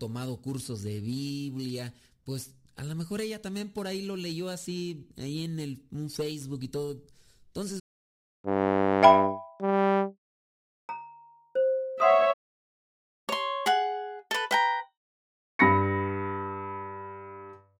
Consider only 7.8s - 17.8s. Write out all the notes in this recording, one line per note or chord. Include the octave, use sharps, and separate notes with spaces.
G2
E5 G5 B5
G3
A#5
C5
C#5 E5 F#5 C6 D#6
C#5 C6
G#4 F#5
A4 B4
B4 G5 A#5
G2 B5 A#6 C#7